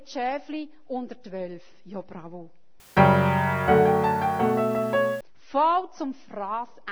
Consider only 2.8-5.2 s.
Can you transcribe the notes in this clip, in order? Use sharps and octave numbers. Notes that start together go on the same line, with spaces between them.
F#2 C#3 G3 G5
F#2 D3 A3 F#5
G5
A5
G5
B2 A3 F#5
E5
E5
C#5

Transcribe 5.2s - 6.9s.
Voll zum Fraß